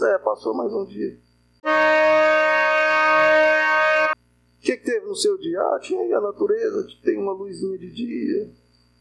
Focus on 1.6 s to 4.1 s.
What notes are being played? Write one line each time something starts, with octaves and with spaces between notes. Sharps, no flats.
D#4 C#5 D#5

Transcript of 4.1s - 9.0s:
O que, que teve no seu dia? Ah, tinha aí a natureza, tem uma luzinha de dia.